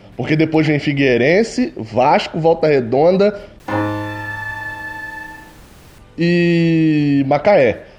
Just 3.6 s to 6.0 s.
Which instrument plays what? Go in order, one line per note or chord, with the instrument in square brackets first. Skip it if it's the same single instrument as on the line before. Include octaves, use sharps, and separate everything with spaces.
[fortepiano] G#2 [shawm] A5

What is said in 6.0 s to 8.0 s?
e Macaé.